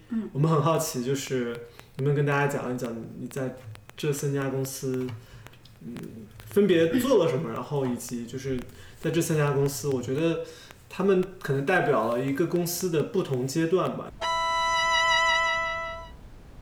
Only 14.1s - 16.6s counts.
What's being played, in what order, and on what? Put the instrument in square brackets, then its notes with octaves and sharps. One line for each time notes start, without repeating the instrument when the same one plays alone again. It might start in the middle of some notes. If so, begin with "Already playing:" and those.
[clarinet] E5 [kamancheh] B5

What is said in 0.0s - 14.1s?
嗯，我们很好奇，就是能不能跟大家讲一讲你在这三家公司，嗯，分别做了什么，然后以及就是在这三家公司，我觉得他们可能代表了一个公司的不同阶段吧。